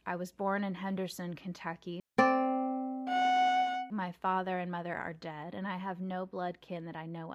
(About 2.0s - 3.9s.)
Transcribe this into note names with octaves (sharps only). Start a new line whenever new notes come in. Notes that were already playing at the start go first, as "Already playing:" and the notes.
C4 D5
F#5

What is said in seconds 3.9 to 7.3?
My father and mother are dead, and I have no blood kin that I know